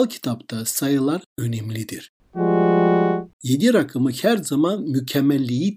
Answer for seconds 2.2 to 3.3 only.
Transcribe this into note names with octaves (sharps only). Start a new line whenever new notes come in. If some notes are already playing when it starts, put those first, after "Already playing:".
F3 G3 G#3 F#4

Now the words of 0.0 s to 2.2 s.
kitapta sayılar önemlidir.